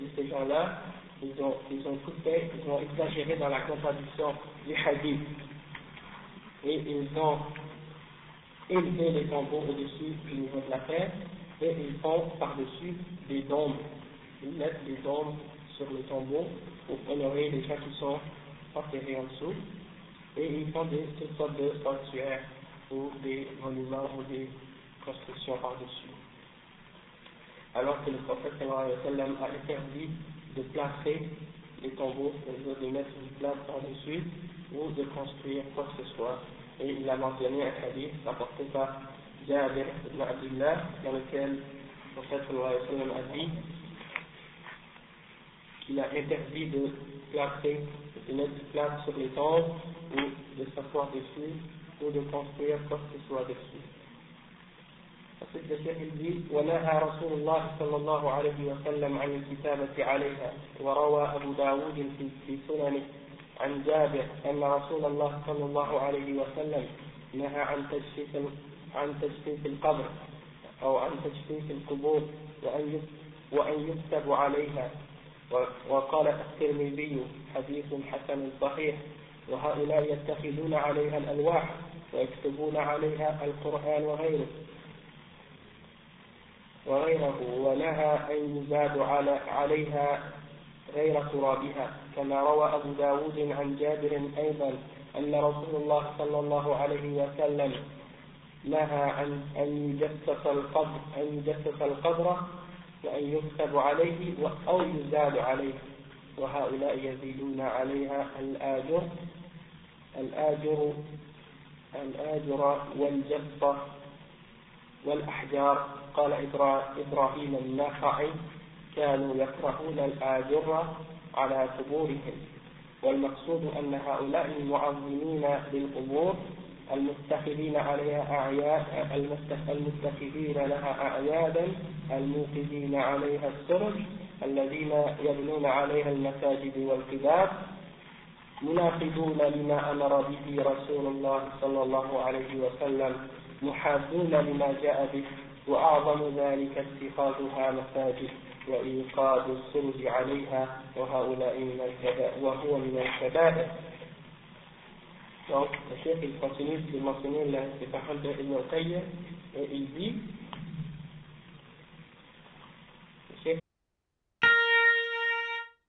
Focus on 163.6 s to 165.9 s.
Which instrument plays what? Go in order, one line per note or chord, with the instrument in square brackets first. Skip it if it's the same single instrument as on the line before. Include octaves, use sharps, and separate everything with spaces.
[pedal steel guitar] A#4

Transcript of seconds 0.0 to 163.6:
dit ces gens-là, ils ont, ils ont tout fait, ils ont exagéré dans la contradiction du hadith. Et ils ont élevé les tombeaux au-dessus du niveau de la terre et ils font par-dessus des dômes. Ils mettent des dômes sur les tombeaux pour honorer les gens qui sont enterrés en dessous. Et ils font des, sortes de sanctuaires ou des monuments ou des constructions par-dessus. Alors que le prophète a interdit de placer les tombeaux, c'est-à-dire de mettre une place par-dessus ou de construire quoi que ce soit. Et il a mentionné un hadith rapporté par Jabir ibn Abdullah dans lequel le prophète a dit qu'il a interdit de placer, de mettre une place sur les tombes ou de s'asseoir dessus ou de construire quoi que ce soit dessus. Il dit ونهى رسول الله صلى الله عليه وسلم عن الكتابة عليها وروى أبو داود في, سننه عن جابر أن رسول الله صلى الله عليه وسلم نهى عن تجسيس عن تجسيس القبر أو عن تجسيس القبور وأن وأن يكتب عليها. وقال الترمذي حديث حسن صحيح وهؤلاء يتخذون عليها الألواح ويكتبون عليها القرآن وغيره. وغيره ونهى أن يزاد على عليها غير ترابها كما روى أبو داود عن جابر أيضا أن رسول الله صلى الله عليه وسلم نهى عن أن يجسس القبر أن يجسس القبر وأن يكتب عليه أو يزاد عليه وهؤلاء يزيدون عليها الآجر الآجر الآجر والجصة والأحجار. قال إبراهيم النخعي كانوا يكرهون الآجر على قبورهم والمقصود أن هؤلاء المعظمين للقبور المتخذين عليها أعياد المتخذين لها أعيادا الموقدين عليها السرج الذين يبنون عليها المساجد والكتاب مناقضون لما أمر به رسول الله صلى الله عليه وسلم محادون لما جاء به. وأعظم ذلك اتخاذها مساجد وإيقاد السرج عليها وهؤلاء من الكبائر وهو من الكبائر Donc, le chef, il continue de mentionner les paroles de Ibn Qayyim et il dit, le chef,